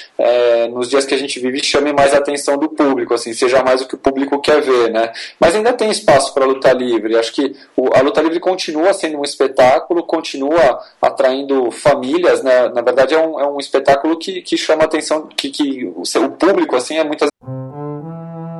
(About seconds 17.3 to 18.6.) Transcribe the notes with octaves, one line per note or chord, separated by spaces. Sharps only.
C3
D3
E3